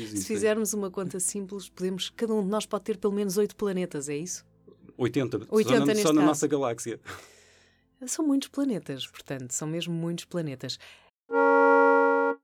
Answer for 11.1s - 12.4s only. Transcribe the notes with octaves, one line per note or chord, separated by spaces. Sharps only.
C#4 A#4